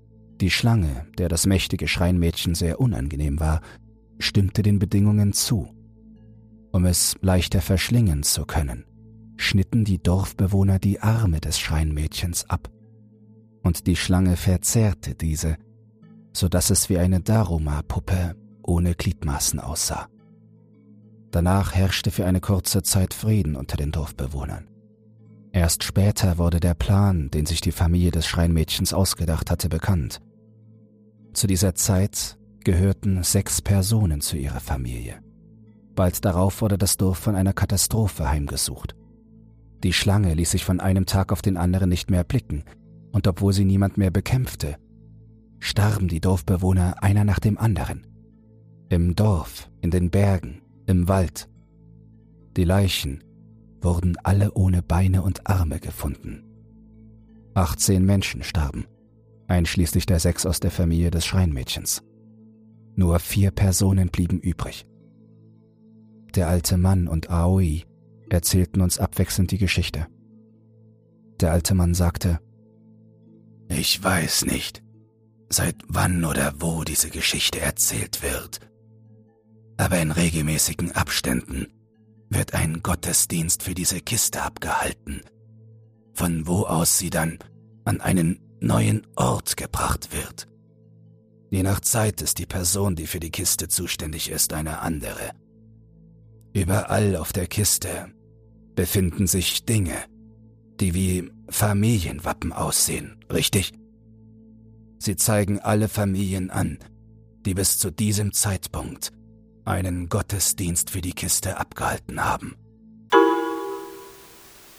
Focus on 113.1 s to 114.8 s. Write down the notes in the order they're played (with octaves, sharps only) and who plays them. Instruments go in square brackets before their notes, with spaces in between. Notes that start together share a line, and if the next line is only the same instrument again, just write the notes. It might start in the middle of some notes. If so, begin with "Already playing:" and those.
[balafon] E4 F4 G4 A#4 G#5 B5